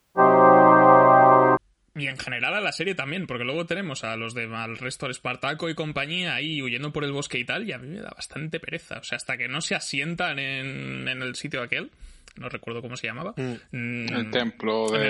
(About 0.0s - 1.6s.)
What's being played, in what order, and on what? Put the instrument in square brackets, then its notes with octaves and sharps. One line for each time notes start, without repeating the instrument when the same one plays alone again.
[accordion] C3 F#3 D#4 G4 C5